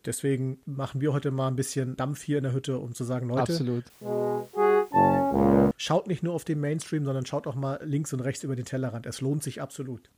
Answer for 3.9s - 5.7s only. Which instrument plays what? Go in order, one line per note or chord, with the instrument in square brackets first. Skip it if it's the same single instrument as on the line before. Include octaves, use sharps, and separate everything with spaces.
[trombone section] B2 G#3
G3 F#4 G#4
[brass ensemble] F#1 A5 [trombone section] C#4
[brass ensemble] C#2 [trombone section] A#2